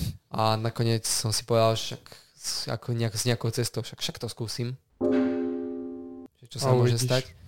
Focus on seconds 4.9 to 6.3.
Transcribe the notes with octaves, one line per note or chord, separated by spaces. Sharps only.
C4 F4 G#4 D5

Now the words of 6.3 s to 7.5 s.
že čo sa a môže uvidíš. stať.